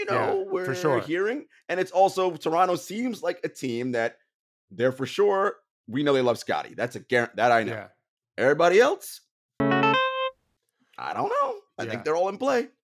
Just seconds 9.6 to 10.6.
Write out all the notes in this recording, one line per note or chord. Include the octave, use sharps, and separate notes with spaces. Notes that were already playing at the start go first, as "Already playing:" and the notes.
Already playing: C#3 A3 C#4
F#4
A4
C5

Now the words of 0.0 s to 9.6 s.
know yeah, we're for sure. hearing, and it's also Toronto seems like a team that they're for sure. We know they love Scotty. That's a guarantee. That I know. Yeah. Everybody else,